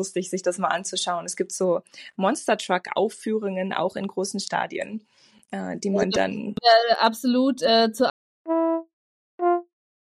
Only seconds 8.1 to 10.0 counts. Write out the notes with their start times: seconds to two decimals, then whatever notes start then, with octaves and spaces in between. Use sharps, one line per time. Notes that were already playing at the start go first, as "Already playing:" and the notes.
8.48 E4
9.41 F4